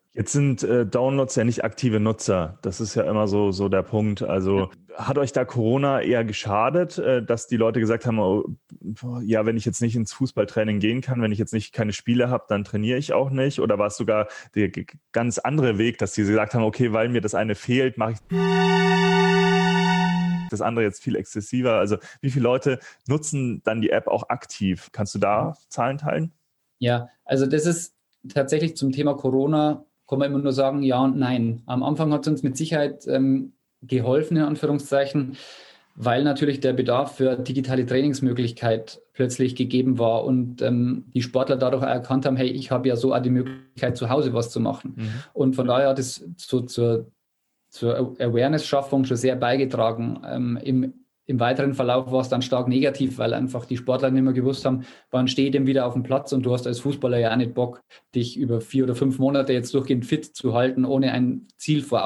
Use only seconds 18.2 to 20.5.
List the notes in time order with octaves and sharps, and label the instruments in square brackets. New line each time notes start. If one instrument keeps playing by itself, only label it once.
[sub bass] F3 [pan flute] G4 [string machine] F#5 A5 A#5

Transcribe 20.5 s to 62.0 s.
das andere jetzt viel exzessiver? Also wie viele Leute nutzen dann die App auch aktiv? Kannst du da Zahlen teilen? Ja, also das ist tatsächlich zum Thema Corona kann man immer nur sagen, ja und nein. Am Anfang hat es uns mit Sicherheit ähm, geholfen, in Anführungszeichen, weil natürlich der Bedarf für digitale Trainingsmöglichkeit plötzlich gegeben war und ähm, die Sportler dadurch erkannt haben, hey, ich habe ja so auch die Möglichkeit, zu Hause was zu machen. Mhm. Und von daher hat es so zur, zur Awareness-Schaffung schon sehr beigetragen. Ähm, Im im weiteren Verlauf war es dann stark negativ, weil einfach die Sportler nicht mehr gewusst haben, wann steht denn wieder auf dem Platz und du hast als Fußballer ja auch nicht Bock, dich über vier oder fünf Monate jetzt durchgehend fit zu halten, ohne ein Ziel vor